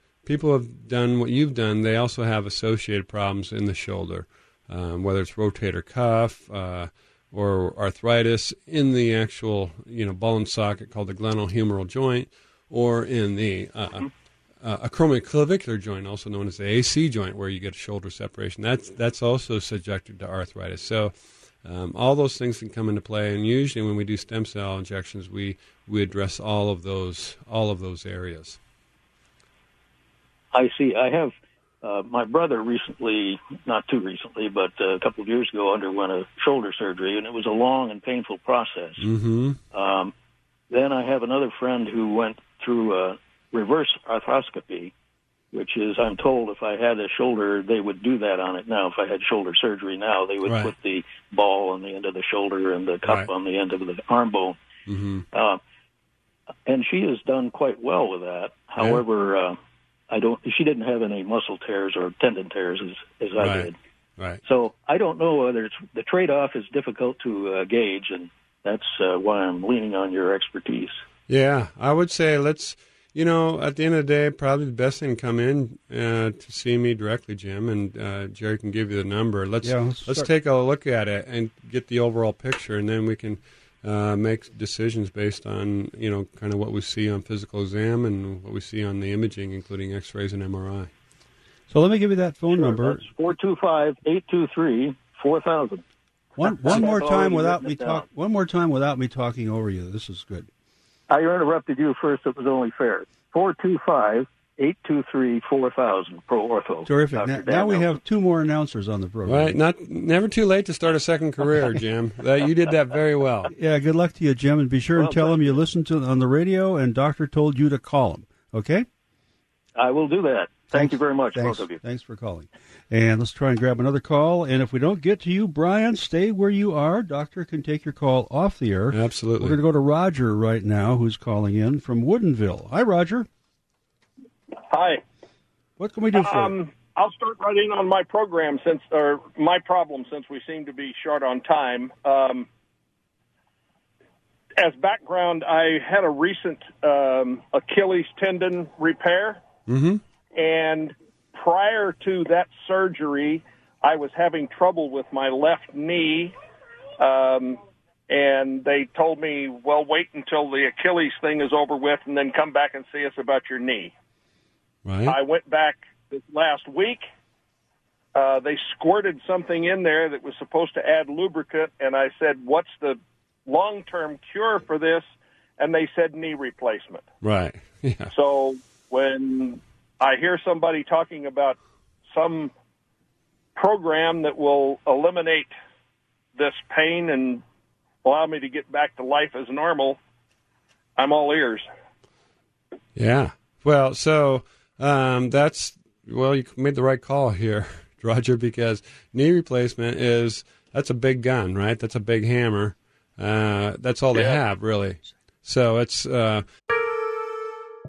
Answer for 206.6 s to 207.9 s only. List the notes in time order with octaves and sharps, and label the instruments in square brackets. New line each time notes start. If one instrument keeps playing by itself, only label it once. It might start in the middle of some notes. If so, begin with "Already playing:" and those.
[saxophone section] A4 [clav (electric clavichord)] A#4 [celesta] D6 G#6 D7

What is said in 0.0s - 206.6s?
people have done what you've done. They also have associated problems in the shoulder, um, whether it's rotator cuff. Uh, or arthritis in the actual, you know, ball and socket called the glenohumeral joint, or in the uh, uh, acromioclavicular joint, also known as the AC joint, where you get a shoulder separation. That's that's also subjected to arthritis. So um, all those things can come into play, and usually when we do stem cell injections, we we address all of those all of those areas. I see. I have uh, my brother recently, not too recently, but uh, a couple of years ago, underwent a shoulder surgery, and it was a long and painful process. Mm-hmm. Um, then I have another friend who went through a reverse arthroscopy, which is, I'm told, if I had a shoulder, they would do that on it now. If I had shoulder surgery now, they would Right. put the ball on the end of the shoulder and the cup Right. on the end of the arm bone. Mm-hmm. Uh, and she has done quite well with that. However, uh, I don't. She didn't have any muscle tears or tendon tears as as I Right. did. Right. So I don't know whether it's the trade-off is difficult to uh, gauge, and that's uh, why I'm leaning on your expertise. Yeah, I would say let's. You know, at the end of the day, probably the best thing to come in uh, to see me directly, Jim, and uh, Jerry can give you the number. Let's Yeah, let's let's take a look at it and get the overall picture, and then we can uh, make decisions based on you know kind of what we see on physical exam and what we see on the imaging, including X-rays and MRI. So let me give you that phone number. That's four two five eight two three four thousand. One one more time without me talk. One more time without me talking over you. This is good. I interrupted you first. It was only fair. Four two five eight two three four thousand. Pro Ortho. Terrific. Now, now we have two more announcers on the program. Right? Not never too late to start a second career, Jim. That you did that very well. Yeah. Good luck to you, Jim, and be sure Well, and tell thank him you listened to on the radio and doctor told you to call him. Okay. I will do that. Thank you very much, thanks, both of you. Thanks for calling. And let's try and grab another call. And if we don't get to you, Brian, stay where you are. Doctor can take your call off the air. Absolutely. We're going to go to Roger right now, who's calling in from Woodinville. Hi, Roger. Hi. What can we do for you? Um, I'll start right in on my program since, or my problem since we seem to be short on time. Um, as background, I had a recent um, Achilles tendon repair, Mm-hmm. And prior to that surgery, I was having trouble with my left knee. Um, and they told me, well, wait until the Achilles thing is over with and then come back and see us about your knee. Right. I went back this last week. Uh, they squirted something in there that was supposed to add lubricant, and I said, "What's the long-term cure for this?" And they said knee replacement. Right. Yeah. So when I hear somebody talking about some program that will eliminate this pain and allow me to get back to life as normal, I'm all ears. Yeah. Well, so um, that's well, you made the right call here, Roger, because knee replacement is that's a big gun, right? That's a big hammer. Uh, that's all they have, really. So it's uh,